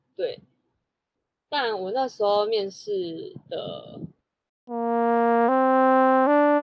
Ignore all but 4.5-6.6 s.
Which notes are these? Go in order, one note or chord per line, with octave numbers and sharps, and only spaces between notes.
A#3
C4
D4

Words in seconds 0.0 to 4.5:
对。但我那时候面试的，